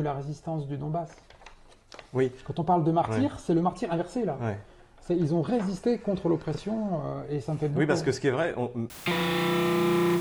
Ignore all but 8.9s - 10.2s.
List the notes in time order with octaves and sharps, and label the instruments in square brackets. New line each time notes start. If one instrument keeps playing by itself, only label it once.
[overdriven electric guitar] F3 B4